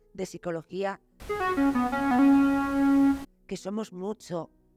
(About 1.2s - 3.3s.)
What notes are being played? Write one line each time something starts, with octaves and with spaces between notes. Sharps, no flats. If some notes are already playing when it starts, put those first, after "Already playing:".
G#4
F#4
C#4
B3
C#4
B3
C#4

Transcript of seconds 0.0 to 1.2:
de psicología